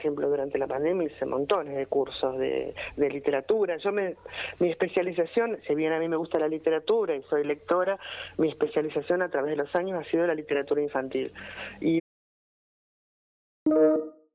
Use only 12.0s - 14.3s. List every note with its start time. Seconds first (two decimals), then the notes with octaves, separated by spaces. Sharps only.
13.66 D#4
13.71 D#5
13.76 A#4